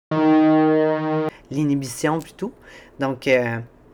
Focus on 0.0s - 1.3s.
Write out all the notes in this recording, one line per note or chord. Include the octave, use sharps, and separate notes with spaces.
D#3